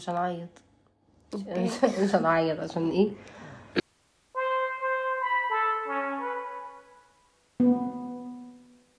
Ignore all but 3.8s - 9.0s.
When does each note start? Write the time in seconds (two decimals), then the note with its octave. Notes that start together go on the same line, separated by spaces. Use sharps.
4.35 C5
4.80 C5
5.20 B5
5.49 A4
5.87 C#4
6.20 B4
7.60 B3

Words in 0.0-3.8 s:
مش هنعيط. مش هنعيط عشان إيه؟